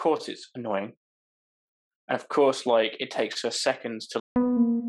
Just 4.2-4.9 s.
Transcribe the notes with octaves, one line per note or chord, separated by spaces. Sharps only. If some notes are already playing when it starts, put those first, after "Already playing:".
B3
A#3